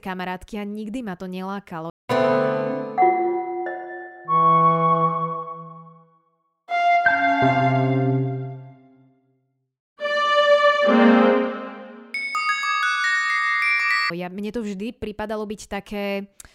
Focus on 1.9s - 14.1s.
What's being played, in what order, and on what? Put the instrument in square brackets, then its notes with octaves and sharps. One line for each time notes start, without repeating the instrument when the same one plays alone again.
[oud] D3 A3 C4 [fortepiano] B3
[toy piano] F4 F#5
D#5
[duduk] E3 [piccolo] C#6
[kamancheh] F5
[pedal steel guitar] C#4 A5 G6 [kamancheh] F5
[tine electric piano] C3
[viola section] D5
G#3 A#3 C4
[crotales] C#7
D#6
G#6
D6
F#6
A#6
C7
D7
D6
B6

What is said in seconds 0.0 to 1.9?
kamarátky a nikdy ma to nelákalo.